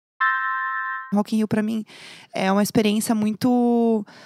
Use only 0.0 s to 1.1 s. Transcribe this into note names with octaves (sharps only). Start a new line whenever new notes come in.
C6 E6 G6 A6 A#6